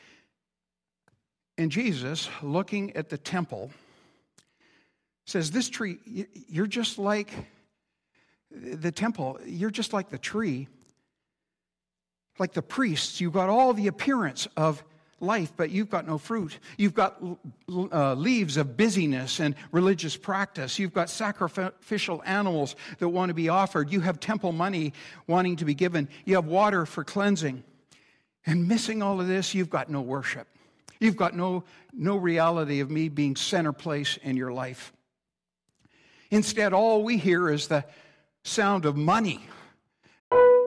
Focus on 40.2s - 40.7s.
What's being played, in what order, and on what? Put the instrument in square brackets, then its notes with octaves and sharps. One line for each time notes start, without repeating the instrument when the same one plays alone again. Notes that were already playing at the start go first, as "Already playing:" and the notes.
[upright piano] B4